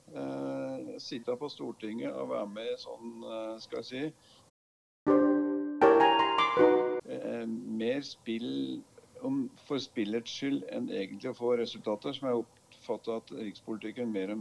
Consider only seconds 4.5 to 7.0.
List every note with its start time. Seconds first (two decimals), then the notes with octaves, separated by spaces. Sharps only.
5.07 D4 G4 C5
5.81 E4 G4 A#4 C#5 G5 A5
6.00 G#5 A#5
6.19 A#5 C6
6.38 C6 D6
6.57 D#4 F#4 B4